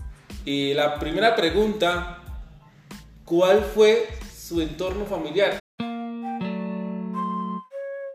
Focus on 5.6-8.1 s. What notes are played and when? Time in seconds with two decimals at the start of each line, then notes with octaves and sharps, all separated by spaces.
5.80 A#3 F5
6.23 G5
6.41 F#3 A3 D5
7.14 C6
7.72 C#5